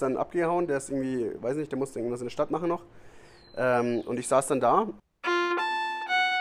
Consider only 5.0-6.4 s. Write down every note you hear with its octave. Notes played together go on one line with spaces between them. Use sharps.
F4
A5
F#5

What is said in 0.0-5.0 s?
dann abgehauen, der ist irgendwie, weiß nicht, der musste irgendwas in der Stadt machen noch. Ähm, und ich saß dann da.